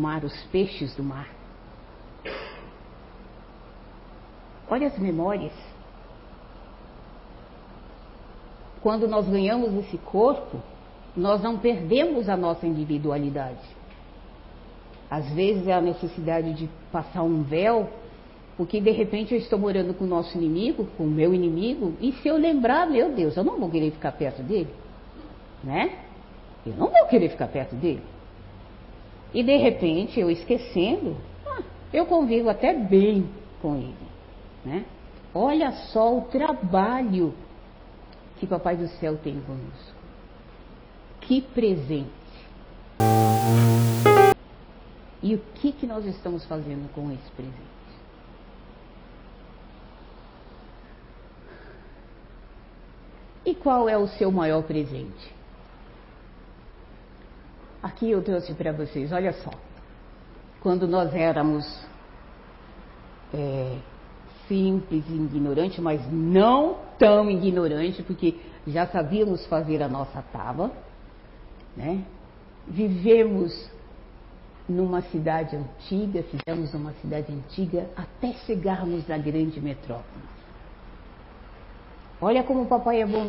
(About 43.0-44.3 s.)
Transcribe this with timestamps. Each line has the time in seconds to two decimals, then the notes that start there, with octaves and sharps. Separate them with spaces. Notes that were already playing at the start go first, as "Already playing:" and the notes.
Already playing: A2 G4
43.43 A#2
44.06 G#4
44.17 G4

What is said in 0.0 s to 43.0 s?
mar, os peixes do mar. Olha as memórias. Quando nós ganhamos esse corpo, nós não perdemos a nossa individualidade. Às vezes é a necessidade de passar um véu, porque de repente eu estou morando com o nosso inimigo, com o meu inimigo, e se eu lembrar, meu Deus, eu não vou querer ficar perto dele, né? Eu não vou querer ficar perto dele. E de repente, eu esquecendo, ah, eu convivo até bem com ele, né? Olha só o trabalho que Papai do Céu tem conosco. Que presente!